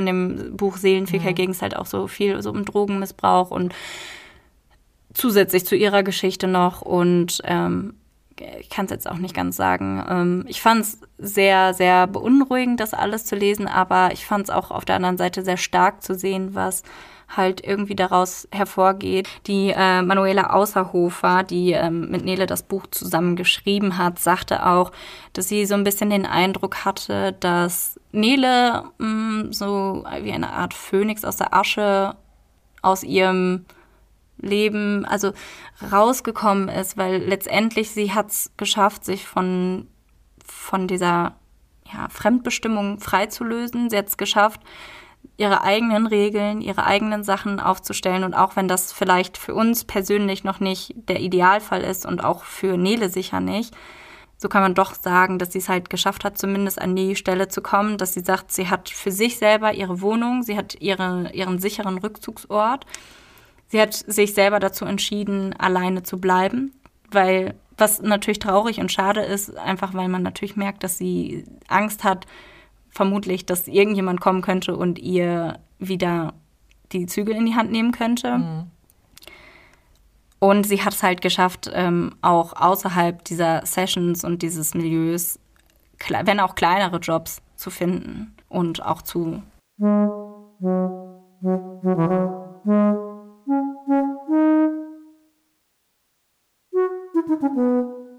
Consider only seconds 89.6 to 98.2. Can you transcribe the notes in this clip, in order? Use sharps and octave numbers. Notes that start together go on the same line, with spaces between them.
G#3
F#3
F#3
F#3
E3
F#3
G#3
C#4
C#4
D#4
F#4
E4
D#4
C#4
B3